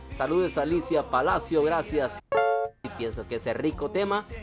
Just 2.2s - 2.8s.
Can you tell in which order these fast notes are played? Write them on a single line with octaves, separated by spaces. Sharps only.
C#5 A4 F5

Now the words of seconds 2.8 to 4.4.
Y pienso que ese rico tema